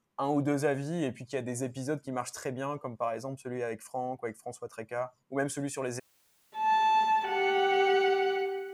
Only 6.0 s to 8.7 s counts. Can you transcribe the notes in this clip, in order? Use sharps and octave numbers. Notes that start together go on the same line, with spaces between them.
A5
G4 F#5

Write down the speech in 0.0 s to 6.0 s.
un ou deux avis et puis qu'il y a des épisodes qui marchent très bien, comme par exemple celui avec Franck ou avec François Treca, ou même celui sur les